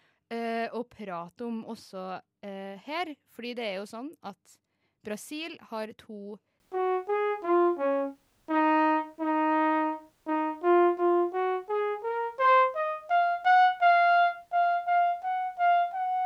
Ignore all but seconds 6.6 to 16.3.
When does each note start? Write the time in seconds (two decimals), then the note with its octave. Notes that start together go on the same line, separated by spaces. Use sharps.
6.73 F#4
7.08 G#4
7.43 F4
7.78 C#4
8.49 D#4
9.20 D#4
10.27 D#4
10.63 F4
10.98 F4
11.32 F#4
11.69 G#4
12.03 A#4
12.39 C5
12.75 D#5
13.10 F5
13.45 F#5
13.81 F5
14.52 F5
14.87 F5
15.23 F#5
15.58 F5
15.94 F#5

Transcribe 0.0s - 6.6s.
eh, å prate om også eh, her. Fordi det er jo sånn at Brasil har to